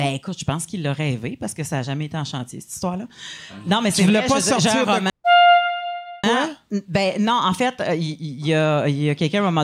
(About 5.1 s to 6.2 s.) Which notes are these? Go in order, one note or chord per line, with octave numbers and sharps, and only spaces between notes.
F5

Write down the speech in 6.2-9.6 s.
quoi? Ben non, en fait, euh, il y, a, il y a quelqu'un à un moment